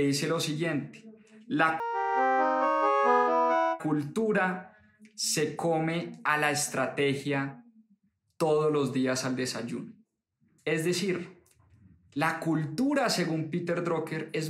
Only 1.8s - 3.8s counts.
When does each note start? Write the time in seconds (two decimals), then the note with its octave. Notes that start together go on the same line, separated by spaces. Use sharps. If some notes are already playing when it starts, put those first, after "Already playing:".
Already playing: A#4
1.94 G4
2.16 C4
2.38 D#4
2.60 C#5
2.82 G#4
3.05 B3
3.27 E4
3.49 F#5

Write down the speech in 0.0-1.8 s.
dice lo siguiente, la